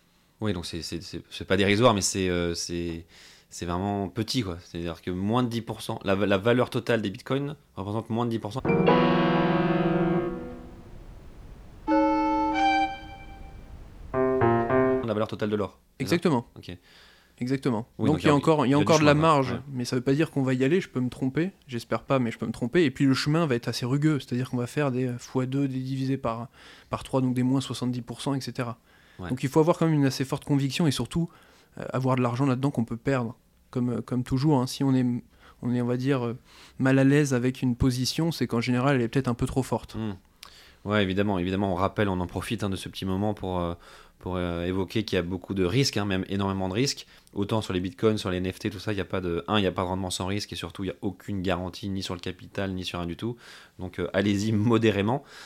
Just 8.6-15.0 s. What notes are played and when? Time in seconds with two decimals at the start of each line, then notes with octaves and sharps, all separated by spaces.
8.65 G1 E3 F#3 A#3 D7
8.88 B3 F4 B4 C#5 G#5
11.88 D#4 A4 C#5
12.54 G5
14.14 C3
14.41 A#2
14.70 C3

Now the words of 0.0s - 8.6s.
Oui, donc c'est- pas dérisoire, mais c'est euh, c'est vraiment petit, quoi. C'est-à-dire que moins de 10%, la, la valeur totale des bitcoins représente moins de 10%